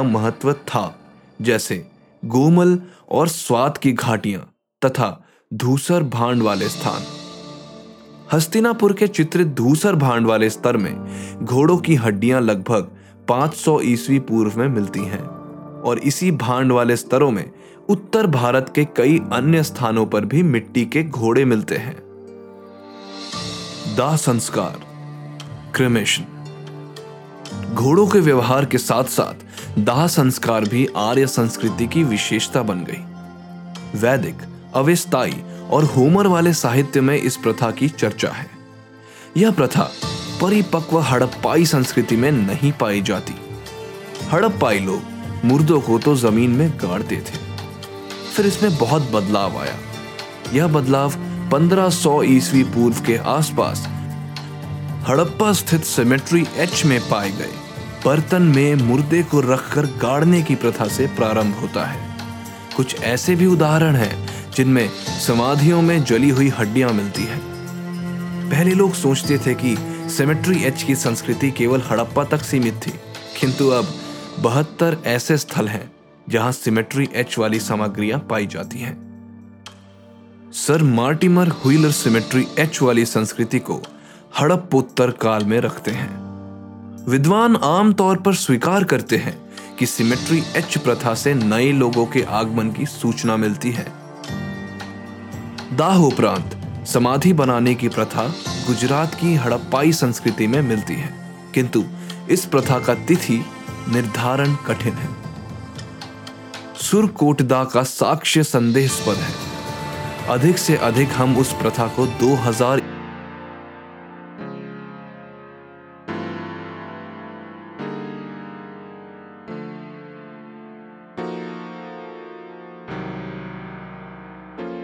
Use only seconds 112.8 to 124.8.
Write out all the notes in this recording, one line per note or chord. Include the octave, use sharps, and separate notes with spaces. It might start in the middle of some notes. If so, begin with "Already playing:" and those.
Already playing: F2 D3 F3 A#3 D4
C#3 F3 G#3
G2 E3 A3 C4 F4
D3 G3 A#3 D#4 G#4
D3 F3 A3
F3 A#3 D#4 F#4 A4
C2 C3 D#3 F#3
F3 A#3 C#4 F4 A4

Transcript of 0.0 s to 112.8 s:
महत्व था, जैसे गोमल और स्वाद की घाटियाँ तथा धूसर भांड वाले स्थान। हस्तिनापुर के चित्रित धूसर भांड वाले स्तर में घोड़ों की हड्डियाँ लगभग 500 ईस्वी पूर्व में मिलती हैं और इसी भांड वाले स्तरों में उत्तर भारत के कई अन्य स्थानों पर भी मिट्टी के घोड़े मिलते हैं। दाह संस्कार क्रिमेशन घोड़ों के व्यवहार के साथ साथ दाह संस्कार भी आर्य संस्कृति की विशेषता बन गई। वैदिक अवेस्ताई और होमर वाले साहित्य में इस प्रथा की चर्चा है। यह प्रथा परिपक्व हड़प्पाई संस्कृति में नहीं पाई जाती। हड़प्पाई लोग मुर्दों को तो ज़मीन में गाड़ते थे। फिर इसमें बहुत बदलाव आया। यह बदलाव 1500 ईस्वी पूर्व के आसपास हड़प्पा स्थित सिमेट्री एच में पाए गए बर्तन में मुर्दे को रखकर गाड़ने की प्रथा से प्रारंभ होता है। कुछ ऐसे भी उदाहरण हैं, जिनमें समाधियों में जली हुई हड्डियाँ मिलती हैं। पहले लोग सोचते थे कि सेमेट्री एच की संस्कृति केवल हड़प्पा तक सीमित थी। किंतु अब बहत्तर ऐसे स्थल हैं, जहाँ सिमेट्री एच वाली सामग्रियाँ पाई जाती हैं। Sir Mortimer Wheeler cemetery H वाली संस्कृति को हड़प्पोत्तर काल में रखते हैं। विद्वान आमतौर पर स्वीकार करते हैं कि सिमेट्री एच प्रथा से नए लोगों के आगमन की सूचना मिलती है। दाह उपरांत समाधि बनाने की प्रथा गुजरात की हड़प्पाई संस्कृति में मिलती है, किंतु इस प्रथा का तिथि निर्धारण कठिन है। सुरकोटदा का साक्ष्य संदेहस्पद है। अधिक से अधिक हम उस प्रथा को 2000